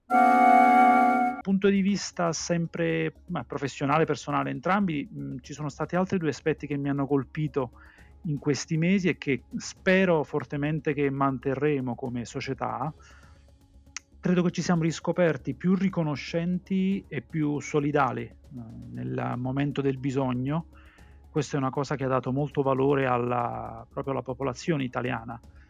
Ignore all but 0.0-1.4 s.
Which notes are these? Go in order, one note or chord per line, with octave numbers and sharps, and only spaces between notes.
D2 A#3 B3 C#4 F5 F#5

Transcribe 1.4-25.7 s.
punto di vista sempre ma, professionale, personale, entrambi, mh, ci sono stati altri due aspetti che mi hanno colpito in questi mesi e che spero fortemente che manterremo come società, credo che ci siamo riscoperti più riconoscenti e più solidali eh, nel momento del bisogno. Questa è una cosa che ha dato molto valore alla, proprio alla popolazione italiana